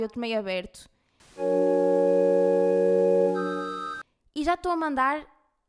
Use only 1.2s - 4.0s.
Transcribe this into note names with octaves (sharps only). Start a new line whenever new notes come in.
F#3 D4 F#4 A#4 C#5 G#5
D#6 E6 G6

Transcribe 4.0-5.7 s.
e já estou a mandar